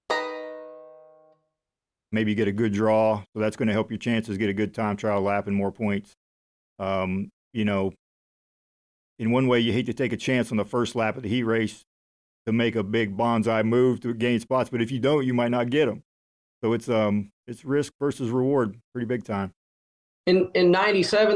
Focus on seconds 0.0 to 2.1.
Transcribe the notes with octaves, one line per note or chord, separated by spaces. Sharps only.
D#3 D#4 B4 D#5 A#5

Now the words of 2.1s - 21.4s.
Maybe you get a good draw, so that's going to help your chances get a good time trial lap and more points. Um, you know, in one way, you hate to take a chance on the first lap of the heat race to make a big bonsai move to gain spots, but if you don't, you might not get them. So it's um it's risk versus reward, pretty big time. In in '97,